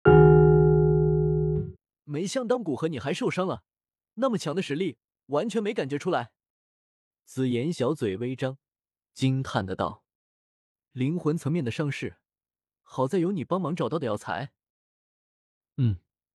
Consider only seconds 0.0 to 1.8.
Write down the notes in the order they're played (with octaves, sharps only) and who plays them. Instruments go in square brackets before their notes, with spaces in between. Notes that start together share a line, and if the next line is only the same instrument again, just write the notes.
[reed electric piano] C#2 D#3 F#4 G#4 F6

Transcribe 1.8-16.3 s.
没想到古河你还受伤了，那么强的实力，完全没感觉出来。紫妍小嘴微张，惊叹的道：“灵魂层面的伤势，好在有你帮忙找到的药材。”嗯，